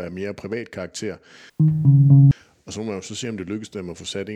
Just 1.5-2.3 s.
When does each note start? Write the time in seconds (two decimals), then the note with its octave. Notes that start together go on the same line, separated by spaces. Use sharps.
1.60 D#3
1.85 C#3
2.10 C#3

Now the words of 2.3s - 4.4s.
Og så må man jo så se, om det lykkes dem at få sat en